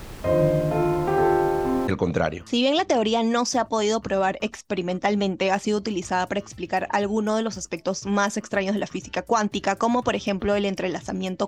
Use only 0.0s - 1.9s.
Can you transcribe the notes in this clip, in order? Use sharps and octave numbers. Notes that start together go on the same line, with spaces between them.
D#2 D3 F3 C5 D#5
F4 A4
G4
F4 A4
C4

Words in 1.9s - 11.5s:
el contrario. Si bien la teoría no se ha podido probar experimentalmente, ha sido utilizada para explicar algunos de los aspectos más extraños de la física cuántica, como por ejemplo el entrelazamiento